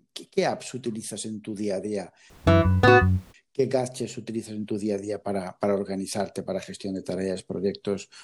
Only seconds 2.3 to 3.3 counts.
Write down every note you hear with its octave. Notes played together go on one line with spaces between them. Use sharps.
F#2 E3
F#2
A2 B3 F#4
F#2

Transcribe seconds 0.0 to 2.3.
¿Qué, apps utilizas en tu día a día?